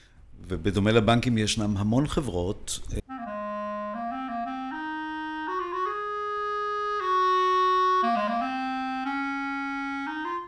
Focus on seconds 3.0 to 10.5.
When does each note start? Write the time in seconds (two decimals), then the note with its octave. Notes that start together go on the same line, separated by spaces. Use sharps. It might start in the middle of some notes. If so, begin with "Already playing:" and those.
3.09 C4
3.19 A#3
3.26 G#3
3.95 A#3
4.12 C4
4.29 A#3
4.46 C4
4.72 D#4
5.48 F#4
5.60 F4
5.73 F#4
5.86 G#4
7.01 F#4
8.03 A#3
8.16 G#3
8.29 A#3
8.41 C4
9.06 C#4
10.07 D#4
10.25 F4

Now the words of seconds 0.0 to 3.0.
ובדומה לבנקים ישנם המון חברות